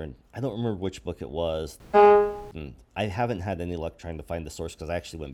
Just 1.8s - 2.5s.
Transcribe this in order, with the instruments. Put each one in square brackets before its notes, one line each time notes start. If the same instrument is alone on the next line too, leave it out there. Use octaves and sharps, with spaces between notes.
[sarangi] G#3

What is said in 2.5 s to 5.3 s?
And I haven't had any luck trying to find the source because I actually went